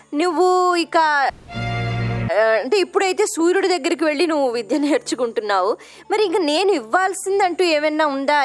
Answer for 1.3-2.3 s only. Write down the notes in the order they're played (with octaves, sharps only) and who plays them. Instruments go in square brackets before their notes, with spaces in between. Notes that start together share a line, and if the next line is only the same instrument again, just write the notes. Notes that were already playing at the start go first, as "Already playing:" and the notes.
[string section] A#1 A#2 F#3 A#3 F5